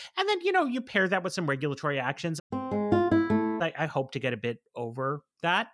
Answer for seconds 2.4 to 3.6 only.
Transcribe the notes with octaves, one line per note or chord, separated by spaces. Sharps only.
C4
G#3
F4
E4
A3